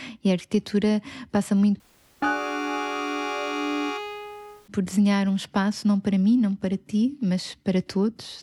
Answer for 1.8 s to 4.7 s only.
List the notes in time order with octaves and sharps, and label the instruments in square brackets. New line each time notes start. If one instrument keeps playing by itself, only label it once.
[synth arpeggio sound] D4 [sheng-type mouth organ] F#4 D6 F6 [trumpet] G#4 [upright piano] G#5 D#6 F#6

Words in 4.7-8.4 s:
por desenhar um espaço não para mim, não para ti, mas para todos,